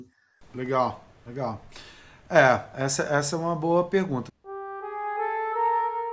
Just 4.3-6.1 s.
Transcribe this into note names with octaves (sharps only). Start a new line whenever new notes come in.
G4
G#4
A4
A#4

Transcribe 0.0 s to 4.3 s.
Hum, legal, legal. É, essa, essa é uma boa pergunta.